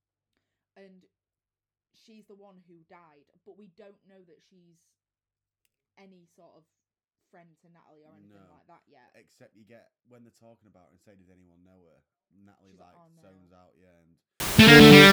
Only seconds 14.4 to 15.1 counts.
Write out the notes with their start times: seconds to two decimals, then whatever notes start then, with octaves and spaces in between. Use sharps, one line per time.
14.59 A3
14.67 D3 A#3
14.80 A3
14.92 G3